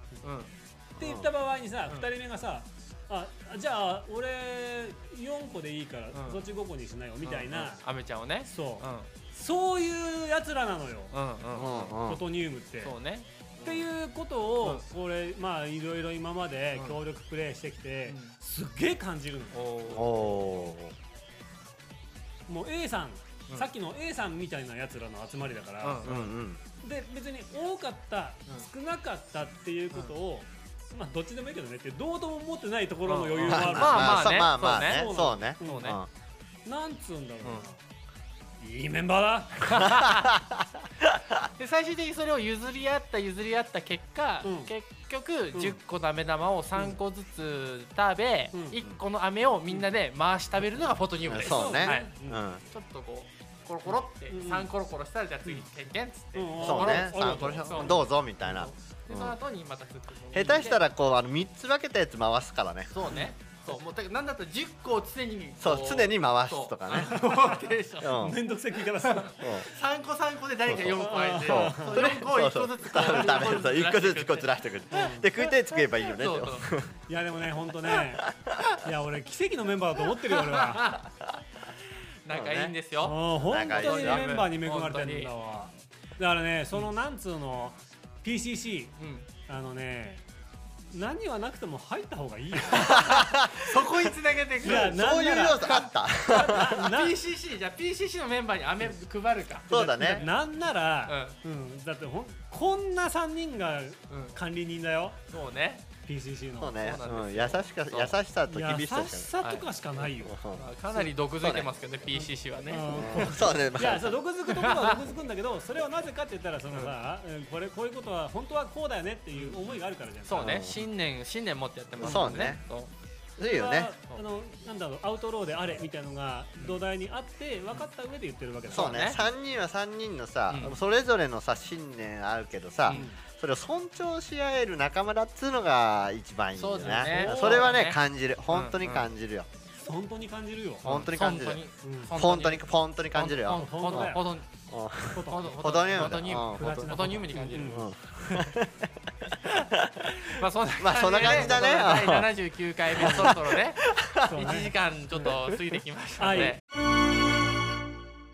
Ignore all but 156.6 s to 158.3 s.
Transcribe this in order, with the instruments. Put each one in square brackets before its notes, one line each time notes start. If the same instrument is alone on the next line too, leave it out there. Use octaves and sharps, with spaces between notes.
[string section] A#1 D4 C#6 F#6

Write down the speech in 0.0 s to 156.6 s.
うん。うん。って言った場合にさ、うん。2人目がさ あじゃあ俺4個でいいから、うん。そっち5個にしなよみたいな、うん。うんアメちゃんをね。そう、うん。そういうやつらなのよ、うんうんうん。フうん。ォトニウムって。そうねっていうことを、うん。これまあいろいろ今までうん。協力プレイしてきて、うん。すっげえ感じるの。もう A さん、うん。さっきの A さんみたいなやつらの集まりだから、で別に多かった、うん。少なかったっていうことを、まあどっちでもいいけどねってどうとも思ってないところの余裕もある、まあまあね。まあまあね。そうね。そうね。うん。なんつうんだろうな、いいメンバーだ。で最終的にそれを譲り合った譲り合った結果、うん。結局10個の飴玉を3個ずつ食べ、うん。1個の飴をみんなで回し食べるのがフォトニウムです、そうね。はい、うん。ちょっとこうコロコロってうん。3コロコロしたらじゃあ次ケンケンっつって、うん。そうね。あさあこれそう。どうぞみたいな。でその後にまた下手したらこうあの3つ分けたやつ回すからね。そうね そうもうだからなんだったら10個を常にこそう常に回すとかね。そうローテーションうんめんどくせえ食い方する3個3個で誰か4個あえてそうその4個を1個ずつこう食べるそう1個ずつこうずらしてくる で食いたいやつ食えばいいよねいやでもねほんとねいや俺奇跡のメンバーだと思ってるよ俺は仲いいんですあよ、ー本当にメンバーに恵まれてるんだわだからねそのなんつうの PCC うんあのね 何はなくても入った方がいいよ。そこにつなげていくいやなそういう要素あった。な PCC じゃあ PCC のメンバーに飴 配るか。そうだね。なんなら、うん。だってほんこんな3人がうん。管理人だよ。そうね PCC の。そうね。そうなんうんですよ。優しか優しさと厳優しさししかさとかしかないよ、ない。かなり毒づいてますけどね PCC はね。うん。うん。そうね。まいやあそう毒づくところは毒づくんだけどそれはなぜかって言ったらそのさ、うんこれこういうことは本当はこうだよねっていう思いがあるからじゃん。そうね。うん。信念信念持ってやってますそうね。そういいよね。それはあのなんだろうアウトローであれみたいのが土台にあって分かった上で言ってるわけだそうね。そうね。3人は3人のさうん。それぞれのさ信念あるけどさうん。それを尊重し合える仲間だっつうのが一番いいよそうだよね。ねそれはそうだね。ね感じる。本当に感じるよ本当に感じるよ。本当に感じる。本当に。本当に。感じるよ。本当に。本当に。うん。こと本当フォトニウムだフォトニウムうん。プラチナフォトニウムに感じるうんうん。まあそんなまあそんな感じだね。第79回目そろそろね。そうね。1時間ちょっと過ぎてきましたの愛で。